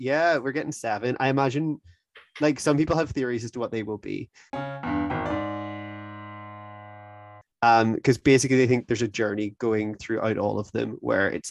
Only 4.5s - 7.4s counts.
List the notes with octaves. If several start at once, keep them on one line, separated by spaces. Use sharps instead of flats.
C#3 C#4
E2 G2
G#1 E2 G5
G#2 D5